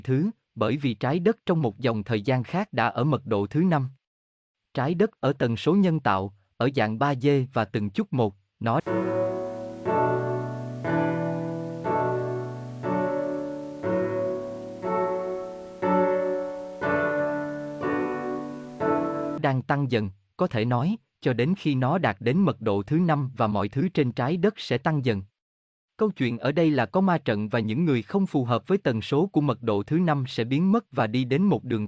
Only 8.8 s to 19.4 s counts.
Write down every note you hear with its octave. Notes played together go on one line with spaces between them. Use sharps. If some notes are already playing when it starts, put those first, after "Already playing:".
A2 F#3 B3
B2 A3 D4
E3 D4 B4 D5
B2 A3 D4
D3 F#3 A3 D4
A2 F#3 B3 F#4
F#3 A3 F#4 A4
F#3 D4 A4 D5
D3 A3 D4 B4
D3 B3 F#4 D5
D3 A3 E4 B4